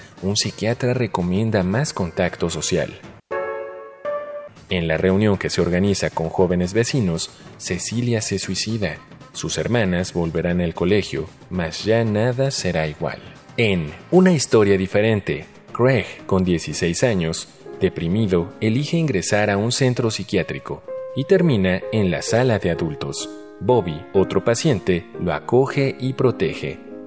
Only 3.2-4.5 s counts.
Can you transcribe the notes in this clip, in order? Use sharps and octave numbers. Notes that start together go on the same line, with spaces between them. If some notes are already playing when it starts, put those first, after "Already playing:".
F#4 A4 C#5
D5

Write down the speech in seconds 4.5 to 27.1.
En la reunión que se organiza con jóvenes vecinos, Cecilia se suicida. Sus hermanas volverán al colegio, mas ya nada será igual. En Una historia diferente, Craig, con 16 años, deprimido, elige ingresar a un centro psiquiátrico y termina en la sala de adultos. Bobby, otro paciente, lo acoge y protege.